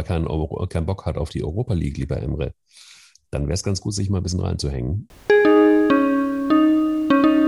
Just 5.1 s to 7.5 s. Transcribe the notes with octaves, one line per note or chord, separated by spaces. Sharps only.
G#4
D#4
C#4
D#4
C#4
D#4